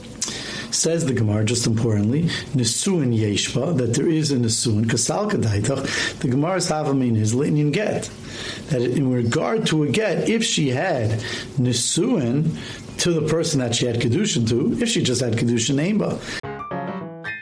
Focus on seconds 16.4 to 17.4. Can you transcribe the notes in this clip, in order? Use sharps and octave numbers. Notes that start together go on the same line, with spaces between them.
C#2 G#3
D6
C#3 F3 F#3
F#3 G3
E3
G6 A6 A#6 C7 D#7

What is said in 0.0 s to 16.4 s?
Says the Gemara, just importantly, Nesuin Yeshba, that there is a Nesuin, Kasal Kadaitach, the Gemara's Havamin is Litnin Get. That in regard to a get, if she had Nesuin, to the person that she had kedushin to. If she just had kedushin neighbor,